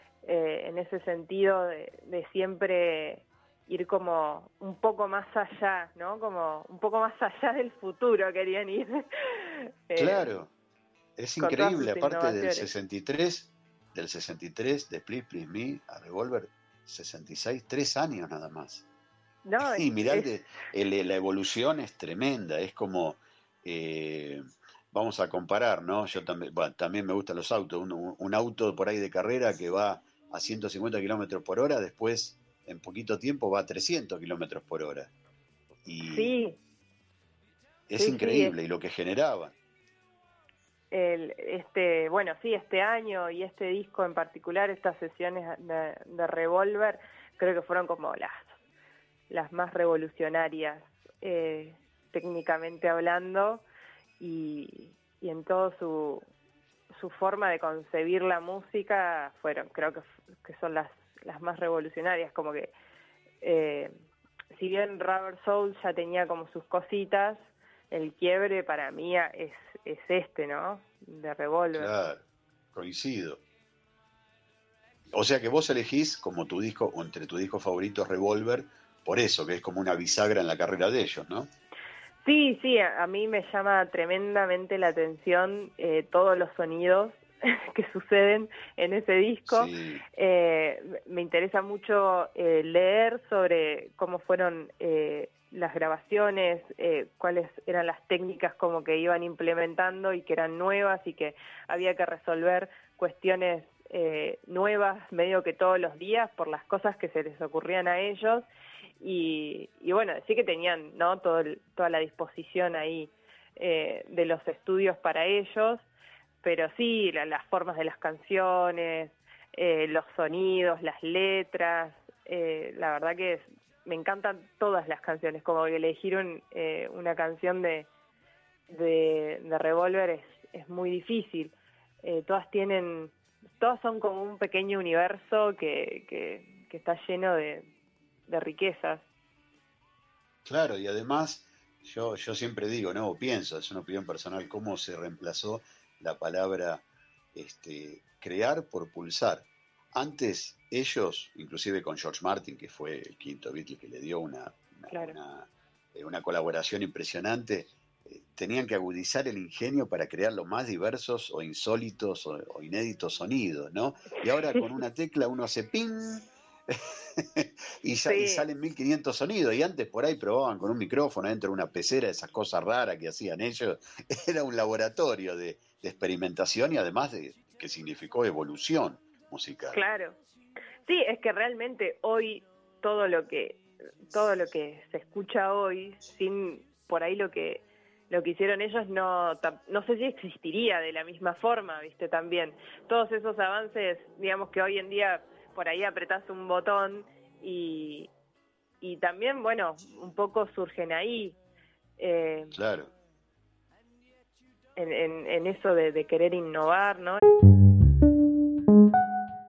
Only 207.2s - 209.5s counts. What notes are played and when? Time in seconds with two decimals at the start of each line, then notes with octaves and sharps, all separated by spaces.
207.22 G#4
207.43 G2
207.81 C#2
208.02 D4
208.68 G#3
208.94 F#5